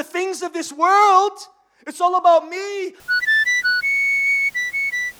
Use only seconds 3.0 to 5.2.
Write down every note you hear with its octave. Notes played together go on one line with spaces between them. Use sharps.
F#6
B6
A6
B6
F#6
C#7
B6
C#7
B6